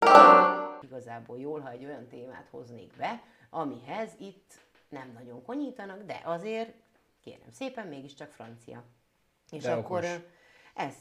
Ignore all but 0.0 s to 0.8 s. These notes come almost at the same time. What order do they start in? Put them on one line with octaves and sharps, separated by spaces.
A#4 G4 C4 D4 F#3